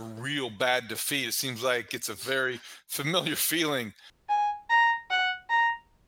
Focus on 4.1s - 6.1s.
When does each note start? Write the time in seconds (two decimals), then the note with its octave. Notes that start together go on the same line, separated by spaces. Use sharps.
4.29 G#5
4.70 A#5
5.10 F#5
5.50 A#5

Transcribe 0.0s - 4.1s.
real bad defeat. It seems like it's a very familiar feeling,